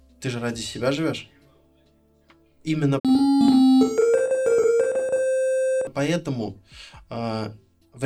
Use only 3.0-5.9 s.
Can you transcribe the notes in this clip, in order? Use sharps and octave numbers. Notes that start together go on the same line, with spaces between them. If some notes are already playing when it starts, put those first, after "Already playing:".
C4
C#4
A#3
C4
A4
A#4
C5
C5
A#4
A4
A#4
C5
C5
C5